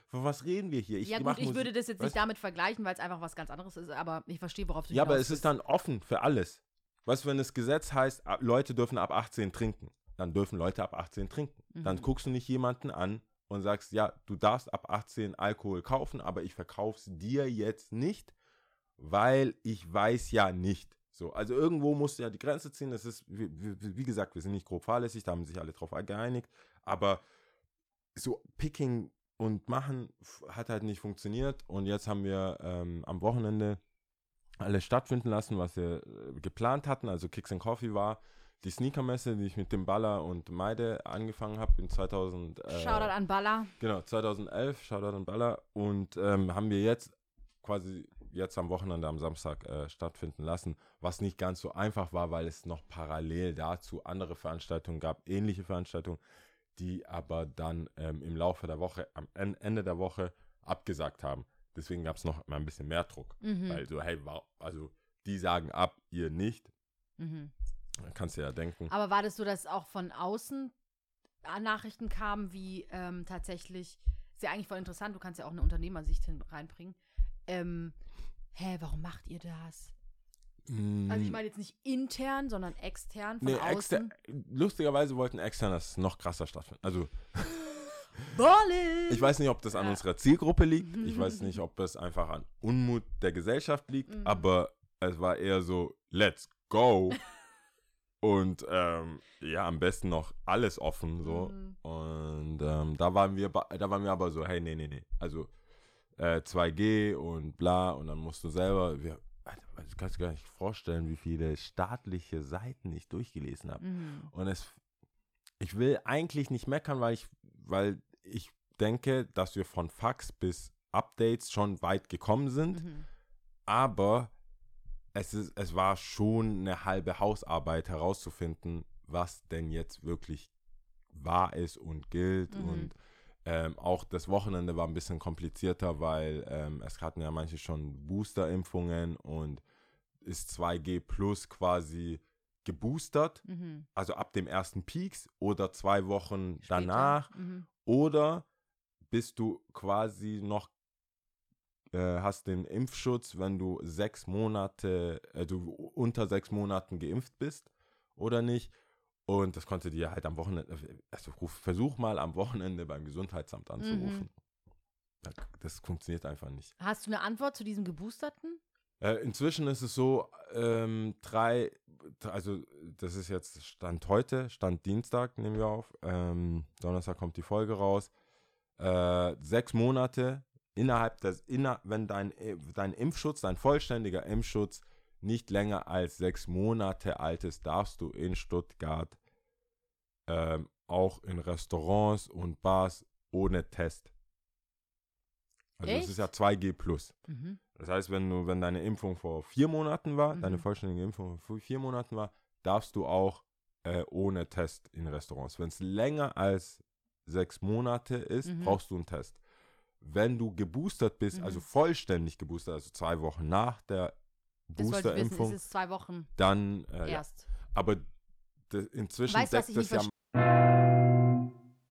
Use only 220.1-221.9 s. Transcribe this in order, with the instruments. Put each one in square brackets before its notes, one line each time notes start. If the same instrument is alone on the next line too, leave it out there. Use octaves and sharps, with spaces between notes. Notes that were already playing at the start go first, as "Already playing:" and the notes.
[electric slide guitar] B2 E4 F4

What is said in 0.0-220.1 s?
Von was reden wir hier? Ich Ja gut, ich Musik- würde das jetzt weißt nicht damit vergleichen, weil es einfach was ganz anderes ist, aber ich verstehe, worauf du Ja, aber es ist dann offen für alles. Du, wenn das Gesetz heißt, ab- Leute dürfen ab 18 trinken, dann dürfen Leute ab 18 trinken. Mhm. Dann guckst du nicht jemanden an und sagst, ja, du darfst ab 18 Alkohol kaufen, aber ich verkauf's dir jetzt nicht, weil ich weiß ja nicht. So, also irgendwo musst du ja die Grenze ziehen. Das ist, wie, wie, gesagt, wir sind nicht grob fahrlässig, da haben sich alle drauf geeinigt. Aber so Picking und Machen hat halt nicht funktioniert. Und jetzt haben wir ähm, am Wochenende alles stattfinden lassen, was wir äh, geplant hatten. Also Kicks and Coffee war die Sneakermesse, die ich mit dem Baller und Meide angefangen habe in 2000. Äh, Shoutout an Baller. Genau, 2011, Shoutout an Baller. Und ähm, haben wir jetzt quasi jetzt am Wochenende, am Samstag äh, stattfinden lassen, was nicht ganz so einfach war, weil es noch parallel dazu andere Veranstaltungen gab, ähnliche Veranstaltungen, die aber dann ähm, im Laufe der Woche, am En- Ende der Woche abgesagt haben. Deswegen gab es noch mal ein bisschen mehr Druck. Mhm. Weil so, hey, wa- also die sagen ab, ihr nicht. Mhm. Kannst du ja denken. Aber war das so, dass auch von außen Nachrichten kamen, wie ähm, tatsächlich, ist ja eigentlich voll interessant, du kannst ja auch eine Unternehmersicht hin reinbringen. Ähm, hä, warum macht ihr das? Also ich meine jetzt nicht intern, sondern extern, von Nee, außen. lustigerweise wollten extern das noch krasser stattfinden. Also! Ich weiß nicht, ob das an Ja. unserer Zielgruppe liegt. Ich weiß nicht, ob es einfach an Unmut der Gesellschaft liegt. Mhm. Aber es war eher so, let's go. Und ähm, ja, am besten noch alles offen so. Mhm. Und ähm, da waren wir, da waren wir aber so, hey, nee, nee, nee. Also äh, 2G und bla. Und dann musst du selber, wir, Alter, du kannst dir gar nicht vorstellen, wie viele staatliche Seiten ich durchgelesen habe. Mhm. Und es, ich will eigentlich nicht meckern, weil ich, weil ich denke, dass wir von Fax bis Updates schon weit gekommen sind. Mhm. Aber es ist, es war schon eine halbe Hausarbeit herauszufinden, was denn jetzt wirklich wahr ist und gilt. Mhm. Und ähm, auch das Wochenende war ein bisschen komplizierter, weil ähm, es hatten ja manche schon Booster-Impfungen und ist 2G plus quasi geboostert Mhm. also ab dem ersten Peaks oder zwei Wochen Später. danach Mhm. oder bist du quasi noch äh, hast den Impfschutz, wenn du sechs Monate, äh, du unter sechs Monaten geimpft bist oder nicht. Und das konnte dir halt am Wochenende, also versuch mal am Wochenende beim Gesundheitsamt anzurufen. Das- Das funktioniert einfach nicht. Hast du eine Antwort zu diesem Geboosterten? Äh, inzwischen ist es so, ähm, drei, also das ist jetzt Stand heute, Stand Dienstag nehmen wir auf, ähm, Donnerstag kommt die Folge raus, äh, sechs Monate innerhalb des, inner, wenn dein, äh, dein Impfschutz, dein vollständiger Impfschutz nicht länger als sechs Monate alt ist, darfst du in Stuttgart ähm, auch in Restaurants und Bars ohne Test. Also das Echt? ist ja 2G plus. Mhm. Das heißt, wenn du, wenn deine Impfung vor vier Monaten war, Mhm. deine vollständige Impfung vor vier Monaten war, darfst du auch äh, ohne Test in Restaurants. Wenn es länger als sechs Monate ist, Mhm. brauchst du einen Test. Wenn du geboostert bist, Mhm. also vollständig geboostert, also zwei Wochen nach der es Boosterimpfung, ist zwei Wochen dann äh, ja. erst. Aber de, inzwischen Weißt deckt das ja verstehe?